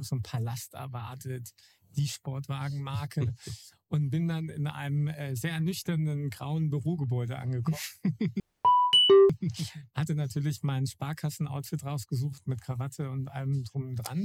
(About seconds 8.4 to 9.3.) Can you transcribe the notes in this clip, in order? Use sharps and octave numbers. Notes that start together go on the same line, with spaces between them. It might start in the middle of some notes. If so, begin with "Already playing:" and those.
B5
F#7
G4